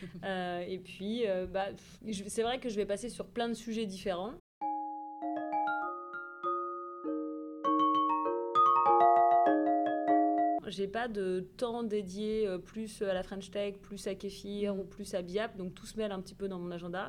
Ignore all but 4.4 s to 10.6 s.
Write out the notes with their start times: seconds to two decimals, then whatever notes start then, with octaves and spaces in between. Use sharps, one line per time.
4.61 D#4 C#5 G#5
5.22 D#4 C#5 F5
5.36 D#5
5.52 G#5
5.67 F6
5.82 F4 D#6
5.87 C#5
6.13 F6
6.43 F4 C#5 D#6
7.04 D#4 A#4 C#5
7.64 D#4 A#4 C#5 C#6
7.79 C#6
7.95 C#6
8.09 A#5
8.25 F4 A#4 C#5
8.55 D#6
8.66 C#6
8.76 A#5
8.86 F4 A#4 C#5 G#5
9.00 F5
9.16 F5
9.31 F5
9.46 D#4 G#4 C#5 D#5
9.66 F5
9.86 D#5
10.08 D#4 G#4 C#5 F5
10.38 F5